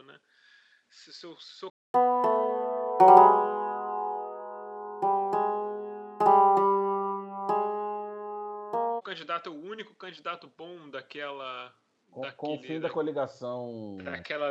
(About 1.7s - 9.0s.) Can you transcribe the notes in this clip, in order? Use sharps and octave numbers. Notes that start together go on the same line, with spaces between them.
B3
A3
F#3
G3
G#3
G3
G#3
G#3
G3
G3
G#3
A#3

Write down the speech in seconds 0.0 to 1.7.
né? Se seu, seu